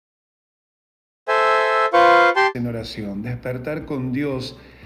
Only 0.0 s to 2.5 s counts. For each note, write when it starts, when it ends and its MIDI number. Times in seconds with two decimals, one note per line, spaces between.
1.28 1.86 69
1.28 1.86 72
1.28 1.86 76
1.28 1.86 80
1.93 2.29 65
1.93 2.29 71
1.93 2.29 72
1.93 2.29 77
1.93 2.29 85
2.36 2.47 67
2.36 2.47 79
2.36 2.47 81
2.36 2.47 84